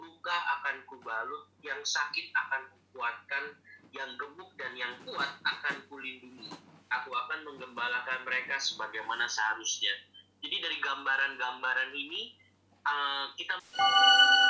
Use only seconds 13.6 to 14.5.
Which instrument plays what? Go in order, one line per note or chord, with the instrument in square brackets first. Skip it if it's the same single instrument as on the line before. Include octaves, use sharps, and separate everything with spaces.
[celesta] G5 D6 [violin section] F#6